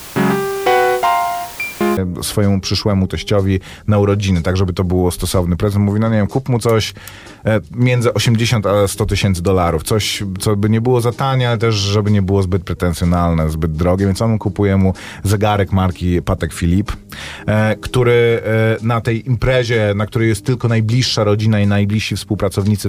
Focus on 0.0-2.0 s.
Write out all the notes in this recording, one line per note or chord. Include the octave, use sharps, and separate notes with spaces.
C#3 F#3 G#3
G4
F#4 B4 F#5 G5
F5 G5 A#5 C6
D7
G#3 F4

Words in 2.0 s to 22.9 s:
e, swojemu przyszłemu teściowi na urodziny, tak żeby to było stosowny prezent. Mówi, no nie wiem, kup mu coś e, między 80 a 100 tysięcy dolarów. Coś, co by nie było za tanie, ale też, żeby nie było zbyt pretensjonalne, zbyt drogie, więc on kupuje mu zegarek marki Patek Philippe, e, który e, na tej imprezie, na której jest tylko najbliższa rodzina i najbliżsi współpracownicy,